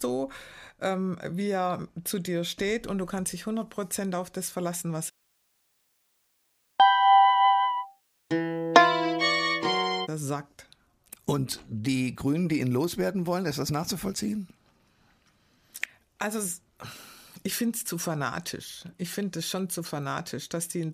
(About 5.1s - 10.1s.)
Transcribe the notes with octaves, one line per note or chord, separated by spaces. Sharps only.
G5 B5
E3
E4 F4
D5 C#6 A#6
F#3 A#4 C6